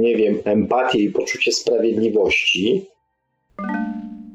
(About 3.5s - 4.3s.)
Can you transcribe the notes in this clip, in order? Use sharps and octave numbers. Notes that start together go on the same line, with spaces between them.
G3
A#3
D4
A3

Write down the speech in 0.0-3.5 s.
nie wiem, empatię i poczucie sprawiedliwości